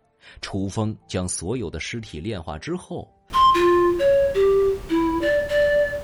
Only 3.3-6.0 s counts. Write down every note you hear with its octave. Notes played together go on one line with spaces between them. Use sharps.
C6
F4
C#5
G4
E4
D5
D5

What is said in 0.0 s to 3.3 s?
楚风将所有的尸体炼化之后，